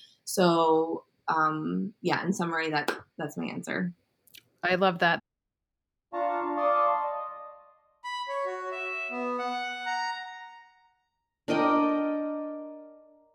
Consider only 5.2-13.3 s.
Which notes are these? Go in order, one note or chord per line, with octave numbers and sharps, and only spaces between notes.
D4 F4 F5 A5 A#5 C#6
D5 F5 A5 C6 C#6 D#6
D#5
B5
C#5
F#4
E5
B3
F#5
A#5
D4 A#4 D#5 G5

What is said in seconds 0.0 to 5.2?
So um, yeah, in summary, that that's my answer. I love that.